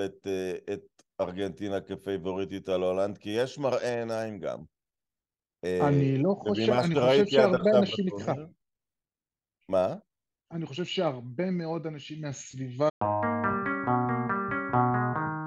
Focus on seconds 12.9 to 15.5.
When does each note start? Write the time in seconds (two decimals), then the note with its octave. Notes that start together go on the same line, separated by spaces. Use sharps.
13.01 G#2
13.23 A#3
13.44 G3
13.66 C#4
13.87 B2
14.09 A#3
14.29 G3
14.51 C#4
14.73 B2
14.94 G#3
15.16 D#3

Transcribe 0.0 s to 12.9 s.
את, אה, את ארגנטינה כפייבוריטית על הולנד, כי יש מראה עיניים גם. אה, אני לא חושב, אני חושב שהרבה אנשים איתך. מה? אני חושב שהרבה מאוד אנשים מהסביבה